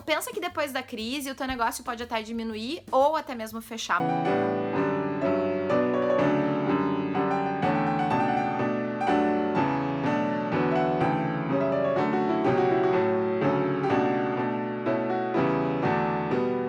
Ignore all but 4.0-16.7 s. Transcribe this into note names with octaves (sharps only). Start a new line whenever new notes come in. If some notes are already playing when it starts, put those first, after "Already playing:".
Already playing: C#3 E3 B3 F#5
G5
A2 G3 B3 D4 F#5
F#2 D3 G3 D4
G2 F#3 C#4 E5
B2 F#3 B3 D4 D5
C#5
D5
C#5
D2 C#3 F#3 A3 D4
F#2 D3 G3
F#2 D3 G3 D4 F#5
G5
G5
E2 D3 A3 C#4 F#5
G5
G5
F#5
C#2 B2 A3 D4 A5
G5
F#5
G5
B2 A3 D4
G5
G2 F#3 A3 D4 F#5
E2 C#3 E3 A5
B2 F#3 A3 D4
E2 D3 F#3 B3
E5
F#5
D2 C#3 E3 A3 G5
F#2 C#3 G3 C#4
E5
D5
C#5
F#2 D3 A3 C#4 F#4
F#4
E4
C#2 B2 F#3 C#4 G4
F#4
E4
F#4
A2 F#3 A3 C#4
D2 C#3 F#3 C#4 A4
G4
C#2 B2 A3 D4 F#4
B2 A3 D4
B2 A3 C#4 E4
F#4
E2 C#3 G3 B3 E4
E2 D3 A3 D4 F#4
B2 G3 B3